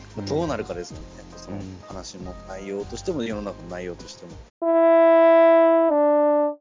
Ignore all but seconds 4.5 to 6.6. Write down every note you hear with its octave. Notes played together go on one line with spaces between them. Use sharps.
E4
D4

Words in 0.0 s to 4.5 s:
どうなるかですもんね、その話の内容としても、世の中の内容としても。